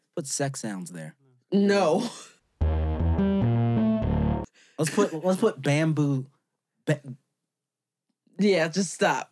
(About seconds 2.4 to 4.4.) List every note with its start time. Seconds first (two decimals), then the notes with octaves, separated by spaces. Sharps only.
2.61 D#2
3.00 E2
3.18 G3
3.42 A#2
3.77 A3
4.02 D1